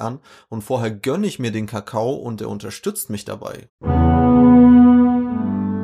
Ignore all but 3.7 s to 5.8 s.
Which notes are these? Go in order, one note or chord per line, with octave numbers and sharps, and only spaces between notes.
E2 C#3 B3
G2 A3